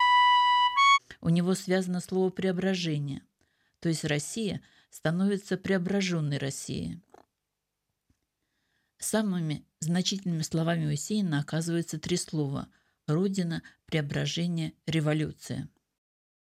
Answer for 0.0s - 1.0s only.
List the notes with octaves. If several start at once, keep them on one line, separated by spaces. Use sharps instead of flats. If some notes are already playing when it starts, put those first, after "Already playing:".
Already playing: B5
C#6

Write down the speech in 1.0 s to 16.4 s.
у него связано слово «преображение», то есть Россия становится преображенной Россией. Самыми значительными словами у Есенина оказываются три слова– Родина, преображение, революция.